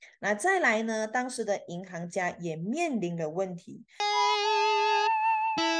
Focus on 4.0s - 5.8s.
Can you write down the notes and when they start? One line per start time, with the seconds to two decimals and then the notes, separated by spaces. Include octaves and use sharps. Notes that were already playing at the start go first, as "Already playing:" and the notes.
Already playing: G#4
4.14 B5
4.43 A5
5.58 E4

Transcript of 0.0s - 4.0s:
那再来呢？当时的银行家也面临了问题。